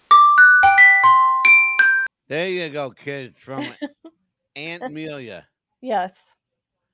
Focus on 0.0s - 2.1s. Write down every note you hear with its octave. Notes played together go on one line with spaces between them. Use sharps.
D6
F#6
G5
B6
C6
D7
G6